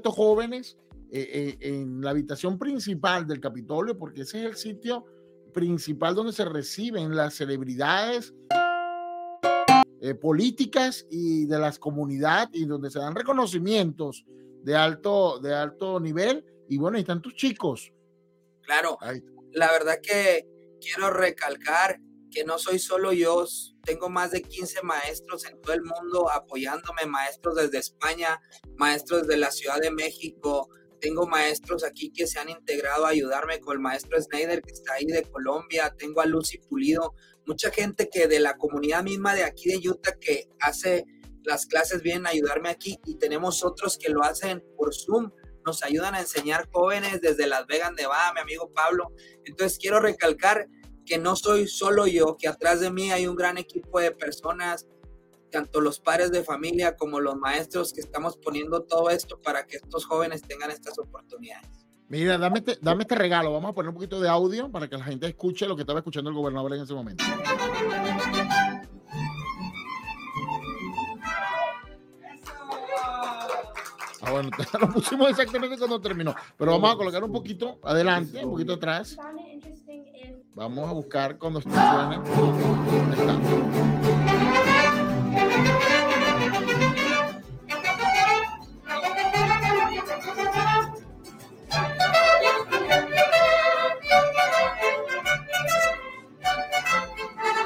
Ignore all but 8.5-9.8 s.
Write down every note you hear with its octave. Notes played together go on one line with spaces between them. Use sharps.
F4 F5
F4 C#5 F5
E3 C4 F#5